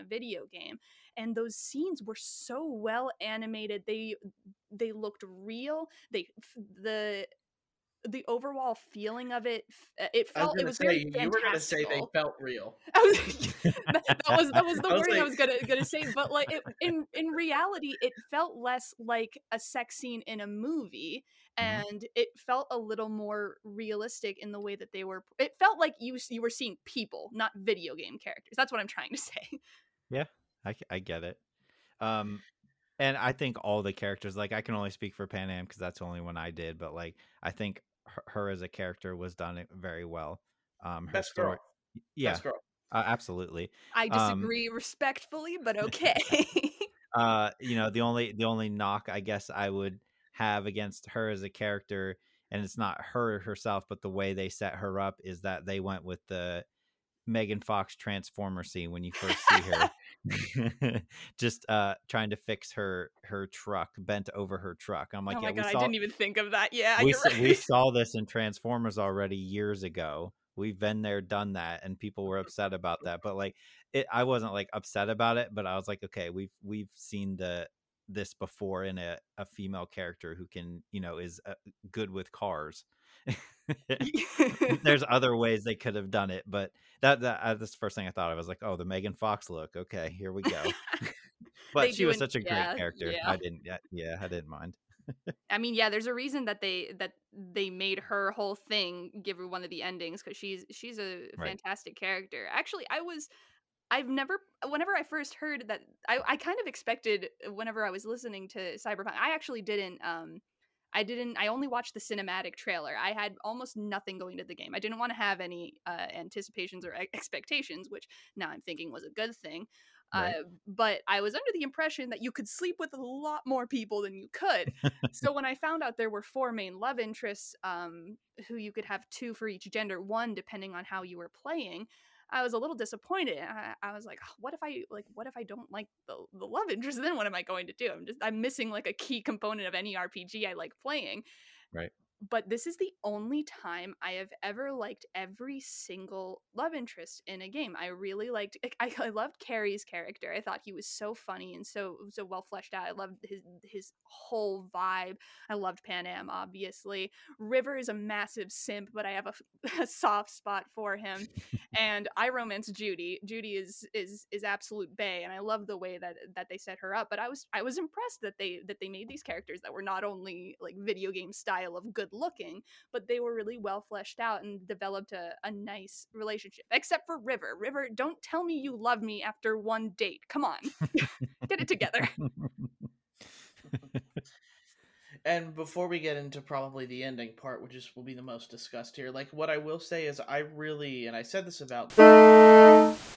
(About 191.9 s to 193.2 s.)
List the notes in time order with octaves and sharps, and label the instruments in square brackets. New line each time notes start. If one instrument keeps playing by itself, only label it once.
[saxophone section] A3 D#4